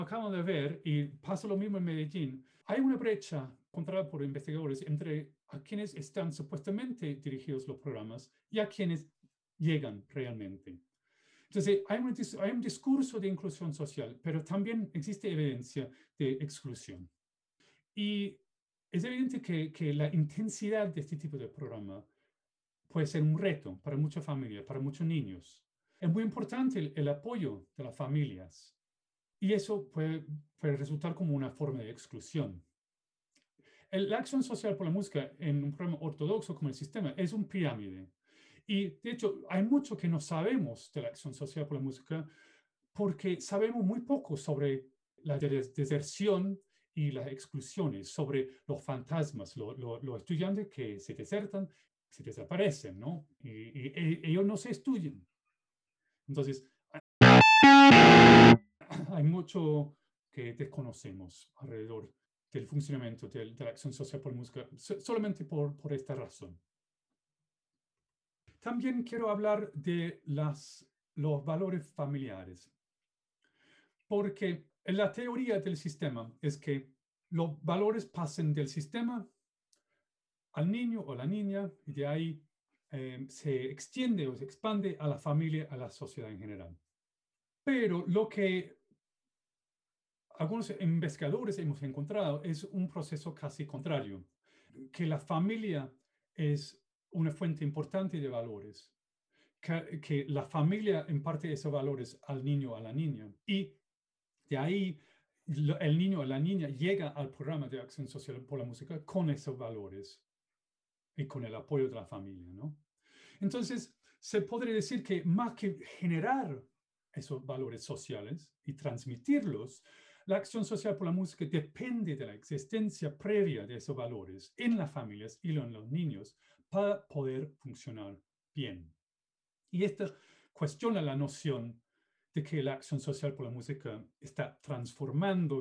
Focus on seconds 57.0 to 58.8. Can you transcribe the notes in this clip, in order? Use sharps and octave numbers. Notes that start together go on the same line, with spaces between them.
B1
A5
C#4
E2 A#2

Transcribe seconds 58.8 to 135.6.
hay mucho que desconocemos alrededor del funcionamiento de, la acción social por música, solamente por, por esta razón. También quiero hablar de las, los valores familiares, porque la teoría del sistema es que los valores pasen del sistema al niño o la niña y de ahí eh, se extiende o se expande a la familia, a la sociedad en general. Pero lo que algunos investigadores hemos encontrado es un proceso casi contrario, que la familia es una fuente importante de valores, que, que la familia imparte esos valores al niño o a la niña y de ahí el niño o la niña llega al programa de acción social por la música con esos valores y con el apoyo de la familia, ¿no? Entonces, se podría decir que más que generar esos valores sociales y transmitirlos, la acción social por la música depende de la existencia previa de esos valores en las familias y en los niños para poder funcionar bien. Y esto cuestiona la noción de que la acción social por la música está transformando